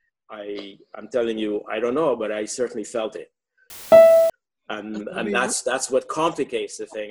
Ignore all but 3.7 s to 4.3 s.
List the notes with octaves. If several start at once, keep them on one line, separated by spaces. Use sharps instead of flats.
E5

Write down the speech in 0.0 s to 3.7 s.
I I'm telling you, I don't know, but I certainly felt it,